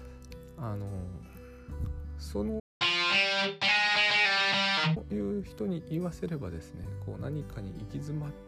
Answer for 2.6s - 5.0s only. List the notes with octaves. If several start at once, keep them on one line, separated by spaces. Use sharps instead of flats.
F3
G3
G3
G#3
G#3
G#3
G3
G3
D#3